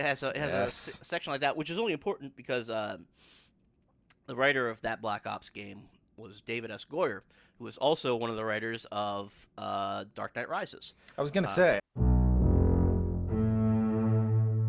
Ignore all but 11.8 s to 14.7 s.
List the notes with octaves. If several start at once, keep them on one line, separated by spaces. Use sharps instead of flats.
B1
F1
A2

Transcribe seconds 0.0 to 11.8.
has a it has Yes. s- section like that, which is only important because uh, the writer of that Black Ops game was David S. Goyer, who was also one of the writers of uh, Dark Knight Rises. I was gonna say